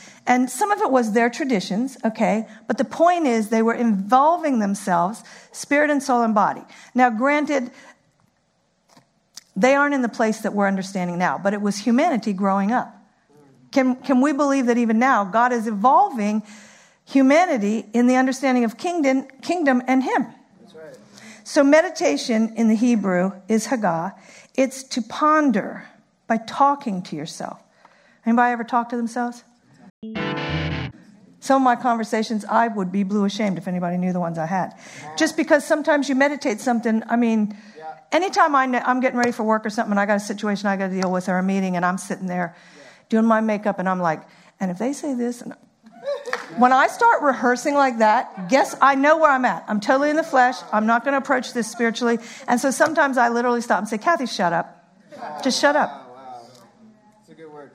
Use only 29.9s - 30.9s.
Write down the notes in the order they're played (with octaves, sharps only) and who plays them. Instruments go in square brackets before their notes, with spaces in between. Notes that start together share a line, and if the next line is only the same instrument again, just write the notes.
[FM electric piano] A3
[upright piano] D3 E3 [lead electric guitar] G3
[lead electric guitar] C4 D4
[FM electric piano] E2 D#3
[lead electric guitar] B1 C3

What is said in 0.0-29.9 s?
And some of it was their traditions, okay? But the point is they were involving themselves, spirit and soul and body. Now, granted, they aren't in the place that we're understanding now, but it was humanity growing up. Can, can we believe that even now God is evolving humanity in the understanding of kingdom, kingdom and Him? Right. So meditation in the Hebrew is hagah. It's to ponder by talking to yourself. Anybody ever talk to themselves?